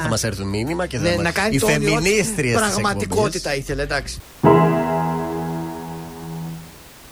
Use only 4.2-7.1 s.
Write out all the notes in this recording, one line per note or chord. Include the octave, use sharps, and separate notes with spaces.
E2 E3 G#4 A#4 E5 C6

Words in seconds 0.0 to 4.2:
Θα μας έρθουν μήνυμα και θα Ναι, μας- να κάνει οι το όνειρό της φεμινίστριες Πραγματικότητα ήθελε, εντάξει.